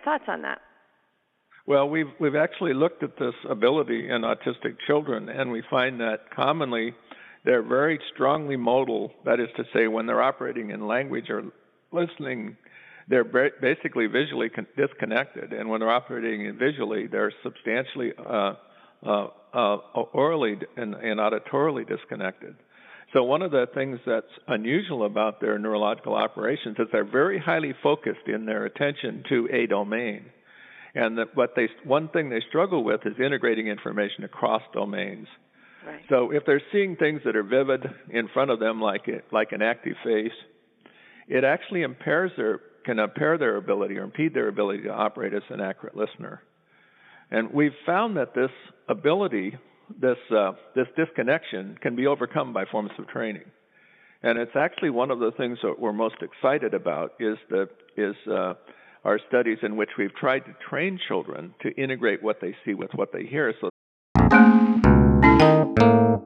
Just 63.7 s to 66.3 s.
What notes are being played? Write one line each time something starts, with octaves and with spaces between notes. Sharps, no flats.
A#1 F2
A3 A#3 C#4 G#4 C5
C#2 B2
C#4 E4 A4
D#3 D#4 G5
A2 A#3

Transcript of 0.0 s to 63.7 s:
thoughts on that? Well, we've we've actually looked at this ability in autistic children, and we find that commonly they're very strongly modal. That is to say, when they're operating in language or listening they're basically visually disconnected, and when they're operating visually, they're substantially uh, uh, uh, orally and, and auditorily disconnected. So one of the things that's unusual about their neurological operations is they're very highly focused in their attention to a domain. And that what they one thing they struggle with is integrating information across domains. Right. So if they're seeing things that are vivid in front of them, like it, like an active face, it actually impairs their can impair their ability or impede their ability to operate as an accurate listener. And we've found that this ability, this uh, this disconnection, can be overcome by forms of training. And it's actually one of the things that we're most excited about is the is uh, our studies in which we've tried to train children to integrate what they see with what they hear, so